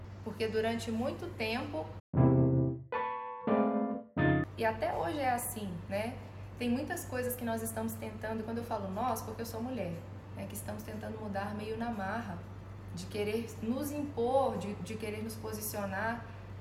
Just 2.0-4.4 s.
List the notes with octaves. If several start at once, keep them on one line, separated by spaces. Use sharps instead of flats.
E2 A2 C3 E4
B4 A5 C#6
G#3 A3 C4 B4 D5 F5
F2 C#3 D#4 F4 D#6 A6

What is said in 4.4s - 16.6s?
e até hoje é assim, né? Tem muitas coisas que nós estamos tentando, quando eu falo nós, porque eu sou mulher, né? que estamos tentando mudar meio na marra, de querer nos impor, de, de querer nos posicionar